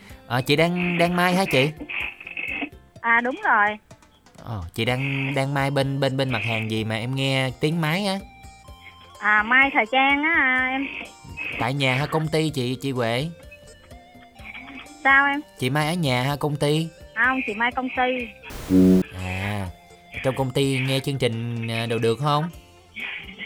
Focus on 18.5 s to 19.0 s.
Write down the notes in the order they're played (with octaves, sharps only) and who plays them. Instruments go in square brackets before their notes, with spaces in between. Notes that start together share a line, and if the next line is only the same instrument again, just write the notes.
[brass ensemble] F#2